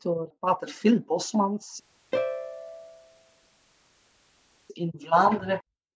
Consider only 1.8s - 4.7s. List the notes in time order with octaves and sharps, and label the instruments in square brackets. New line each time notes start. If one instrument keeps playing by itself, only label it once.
[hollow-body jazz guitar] C5 D5 E5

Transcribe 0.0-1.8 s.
door pater Phil Bosmans